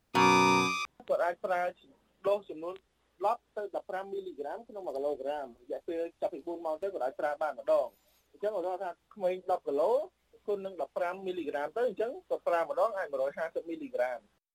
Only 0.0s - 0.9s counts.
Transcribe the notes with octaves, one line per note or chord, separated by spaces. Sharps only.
F#2 B2 A#5 D6 D#6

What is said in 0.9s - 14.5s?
គាត់អាចប្រើដូសចំនួន 10ទៅ15មីលីក្រាមក្នុង1គីឡូក្រាមរយៈពេលចាប់ពី4ម៉ោងទៅគាត់អាចប្រើបានម្ដង អញ្ចឹងគាត់ថាក្មេង10គីឡូ គុណនឹង15មីលីក្រាមទៅអញ្ចឹងគាត់ប្រើម្ដងអាច 150មីលីក្រាម